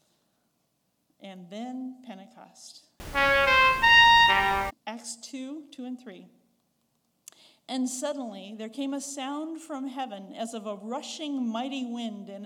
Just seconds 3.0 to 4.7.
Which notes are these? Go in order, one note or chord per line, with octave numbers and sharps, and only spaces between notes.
C#4
C5
A#5
G3